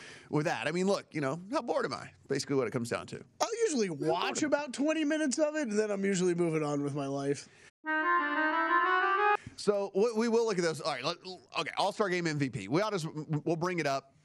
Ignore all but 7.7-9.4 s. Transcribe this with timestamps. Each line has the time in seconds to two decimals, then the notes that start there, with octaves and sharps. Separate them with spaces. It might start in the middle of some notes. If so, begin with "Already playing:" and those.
7.86 D#4
8.03 F4
8.19 D4
8.36 D#4
8.52 E4
8.69 F4
8.80 F4
8.84 F#4
9.01 G4
9.17 G#4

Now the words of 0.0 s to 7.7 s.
with that. I mean, look. You know, how bored am I? Basically, what it comes down to. I'll usually watch about 20 minutes of it, and then I'm usually moving on with my life.